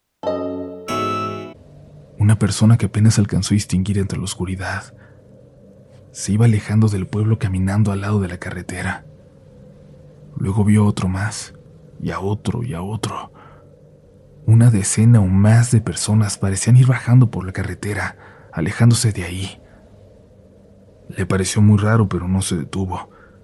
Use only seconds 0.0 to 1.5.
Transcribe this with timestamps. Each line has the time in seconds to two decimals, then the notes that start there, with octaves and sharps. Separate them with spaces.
0.23 F#2 A4 D#5
0.88 E2 G#2 B2 C#5 E6